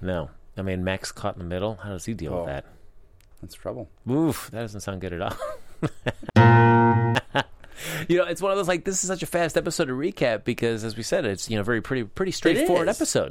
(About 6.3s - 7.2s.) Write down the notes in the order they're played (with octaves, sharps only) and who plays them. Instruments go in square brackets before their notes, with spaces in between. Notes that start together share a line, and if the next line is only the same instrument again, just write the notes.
[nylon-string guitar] A#2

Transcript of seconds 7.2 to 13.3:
you know, it's one of those like this is such a fast episode to recap because, as we said, it's you know very pretty pretty straightforward episode.